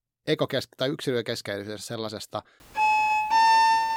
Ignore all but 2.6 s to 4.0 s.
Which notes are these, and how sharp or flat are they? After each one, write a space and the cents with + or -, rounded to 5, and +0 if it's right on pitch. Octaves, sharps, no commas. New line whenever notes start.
A5 -45
A5 +35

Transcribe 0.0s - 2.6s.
ekokesk- tai yksilökeskeisyydestä sellaisesta,